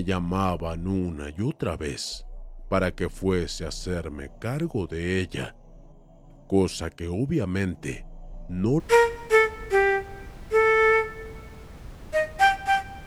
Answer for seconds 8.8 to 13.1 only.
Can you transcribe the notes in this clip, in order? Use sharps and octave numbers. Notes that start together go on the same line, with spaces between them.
A#4
A4
G4
A4
D#5
G5
G5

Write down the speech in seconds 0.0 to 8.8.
llamaban una y otra vez para que fuese a hacerme cargo de ella, cosa que obviamente no